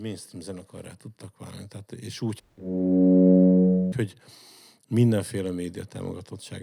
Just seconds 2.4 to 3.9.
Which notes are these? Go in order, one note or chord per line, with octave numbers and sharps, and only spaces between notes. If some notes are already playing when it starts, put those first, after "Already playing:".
F#2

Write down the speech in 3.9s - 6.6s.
hogy mindenféle média támogatottság